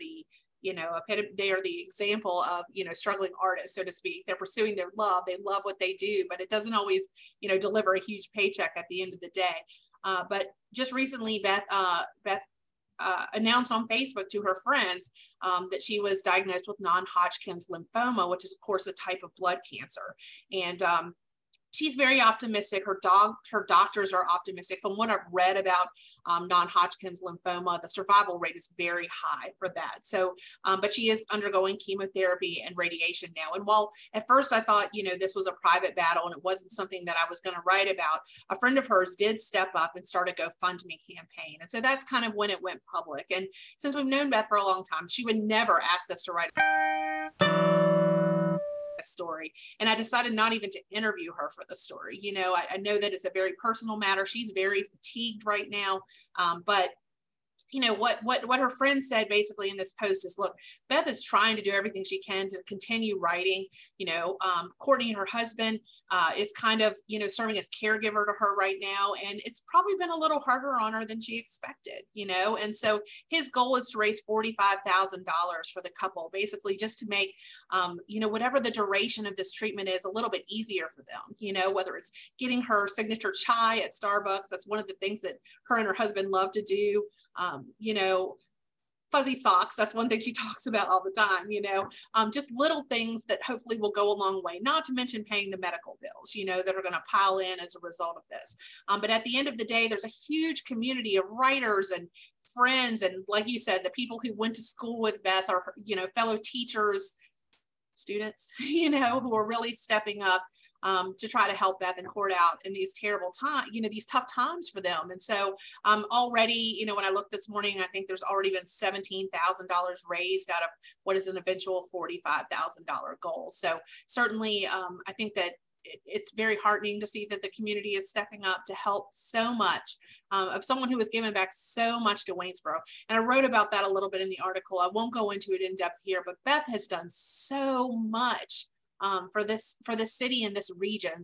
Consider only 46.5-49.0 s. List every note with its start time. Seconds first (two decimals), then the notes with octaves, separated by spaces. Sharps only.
46.57 D#4 G5
47.41 E3 F#3 D5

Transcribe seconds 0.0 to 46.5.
the you know they are the example of you know struggling artists so to speak they're pursuing their love they love what they do but it doesn't always you know deliver a huge paycheck at the end of the day uh, but just recently, Beth uh, Beth uh, announced on Facebook to her friends um, that she was diagnosed with non-Hodgkin's lymphoma, which is of course a type of blood cancer, and um, she's very optimistic. Her dog, her doctors are optimistic. From what I've read about um, non-Hodgkin's lymphoma, the survival rate is very high for that. So, um, but she is undergoing chemotherapy and radiation now. And while at first I thought, you know, this was a private battle and it wasn't something that I was going to write about, a friend of hers did step up and start a GoFundMe campaign. And so that's kind of when it went public. And since we've known Beth for a long time, she would never ask us to write